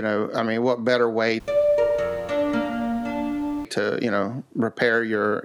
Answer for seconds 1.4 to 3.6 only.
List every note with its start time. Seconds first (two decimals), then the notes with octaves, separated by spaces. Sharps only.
1.48 D5
1.78 A#4
1.98 F2
2.29 D4
2.53 A#3
3.05 D4